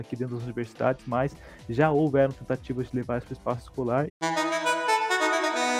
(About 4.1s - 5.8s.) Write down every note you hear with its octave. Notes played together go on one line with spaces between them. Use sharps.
E3
D#4
E4
B4
A4
F#4
D#4
E4
D#4
B3